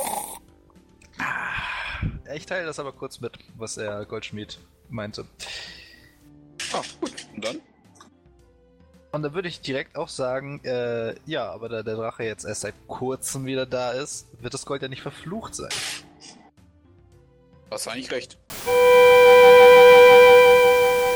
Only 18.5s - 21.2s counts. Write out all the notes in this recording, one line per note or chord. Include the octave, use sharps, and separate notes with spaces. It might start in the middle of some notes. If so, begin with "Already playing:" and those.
B4 G5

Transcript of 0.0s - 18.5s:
Ja, Ich teile das aber kurz mit, was der Goldschmied meinte. Ah, gut. Und dann? Und da würde ich direkt auch sagen, äh, ja, aber da der Drache jetzt erst seit kurzem wieder da ist, wird das Gold ja nicht verflucht sein. Hast du eigentlich recht.